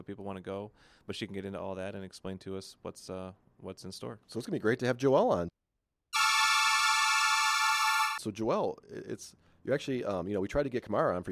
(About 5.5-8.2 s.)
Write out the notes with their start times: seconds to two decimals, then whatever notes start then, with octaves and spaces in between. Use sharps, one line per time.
6.13 A5 C#6 D6 E6 F6